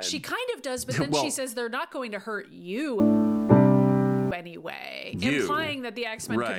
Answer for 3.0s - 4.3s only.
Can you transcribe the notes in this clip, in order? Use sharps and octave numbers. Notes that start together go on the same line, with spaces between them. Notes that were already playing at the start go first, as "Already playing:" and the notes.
Already playing: A2 A3 D4
C3 G3 D4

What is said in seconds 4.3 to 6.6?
anyway, You. implying that the X Men Right.